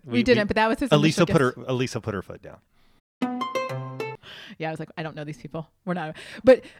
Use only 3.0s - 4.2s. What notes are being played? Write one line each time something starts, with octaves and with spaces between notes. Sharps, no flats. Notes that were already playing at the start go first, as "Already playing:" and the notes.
B3
C6
C5
C3
A4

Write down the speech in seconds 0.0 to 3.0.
We, didn't, but that was his Elisa put her Elisa put her foot down.